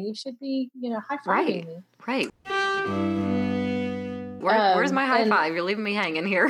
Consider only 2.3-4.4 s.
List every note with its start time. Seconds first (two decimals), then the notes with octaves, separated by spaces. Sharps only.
2.48 G4
2.87 G2 E4
3.26 B3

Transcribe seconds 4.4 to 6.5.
Where, um, where's my high and, five? You're leaving me hanging here.